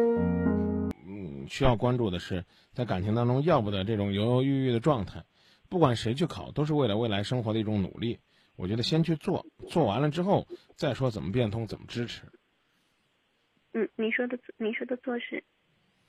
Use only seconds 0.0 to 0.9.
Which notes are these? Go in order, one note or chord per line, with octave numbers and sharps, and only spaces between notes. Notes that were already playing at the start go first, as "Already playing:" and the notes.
Already playing: A#3 A#4
F2
G#3